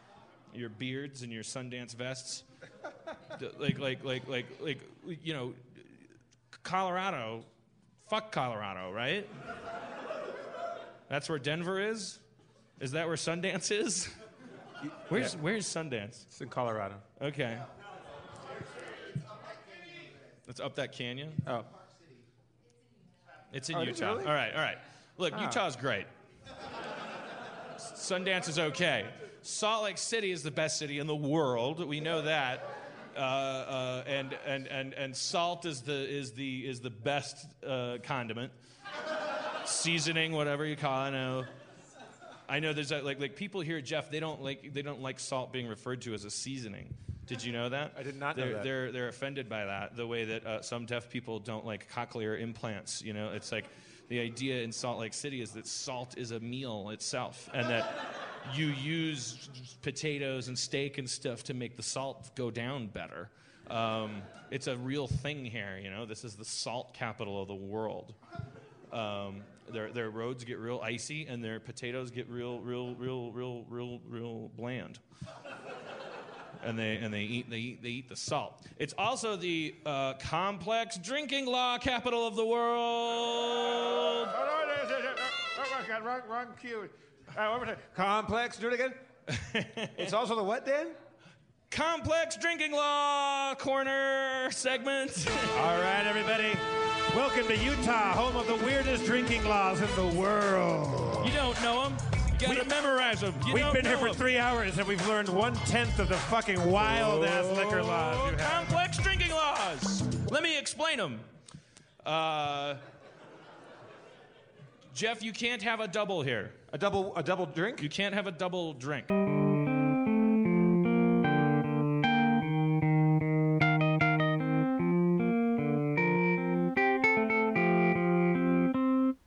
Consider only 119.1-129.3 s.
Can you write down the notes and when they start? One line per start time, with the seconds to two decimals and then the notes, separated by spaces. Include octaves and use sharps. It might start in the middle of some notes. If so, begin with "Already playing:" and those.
Already playing: G3 D#5
119.27 D3
119.67 C4
120.07 A3
120.45 F3
120.85 A#3
121.24 D3 G5
121.64 D3
122.04 A#3 G5
122.42 D#3
122.82 D#3
123.21 D#3
123.61 D#3 F5
123.81 D#5
124.01 D#3 F5
124.20 D#5
124.40 C4
124.79 F3
125.20 A#3
125.58 D3
125.97 F3 A#4
126.38 C4
126.77 C4 G4
127.04 A4
127.17 A3
127.30 A4
127.56 F3 G4
127.95 F3
128.35 C4
128.74 C4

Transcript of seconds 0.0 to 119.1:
your beards and your Sundance vests. Like, like, like, like, like, you know, Colorado, fuck Colorado, right? That's where Denver is. Is that where Sundance is? Where's Where's Sundance? It's in Colorado. Okay. It's up that canyon. Oh. It's in Oh, it is Utah. really? All right, all right. Look, Ah. Utah's great. Sundance is okay. Salt Lake City is the best city in the world. We know that. Uh, uh, and, and, and, and salt is the, is the, is the best uh, condiment. Seasoning, whatever you call it. I know. I know there's a, like like people here, Jeff. They don't like they don't like salt being referred to as a seasoning. Did you know that? I did not they're, that. They're they're offended by that. The way that uh, some deaf people don't like cochlear implants. You know, it's like the idea in Salt Lake City is that salt is a meal itself, and that you use potatoes and steak and stuff to make the salt go down better. Um, it's a real thing here. You know, this is the salt capital of the world. Um, their their roads get real icy, and their potatoes get real, real, real, real, real, real bland. And they and they eat they eat they eat the salt. It's also the uh, complex drinking law capital of the world. Oh, oh, wrong, wrong cue. Uh, one more time. Complex, do it again. it's also the what, Dan? Complex drinking law corner segment. All right, everybody. Welcome to Utah, home of the weirdest drinking laws in the world. you don't know them. Gotta We- memorize them. You We've been here for for 'em. three hours and we've learned one tenth of the fucking wild ass liquor laws you have. Complex drinking laws. Let me explain them. Uh, Jeff, you can't have a double here. A double a double drink? You can't have a double drink.